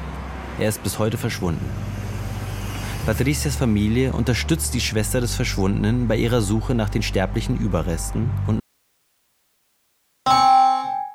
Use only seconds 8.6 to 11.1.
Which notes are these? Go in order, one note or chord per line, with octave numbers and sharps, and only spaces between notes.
C4 G5 G#5 C#6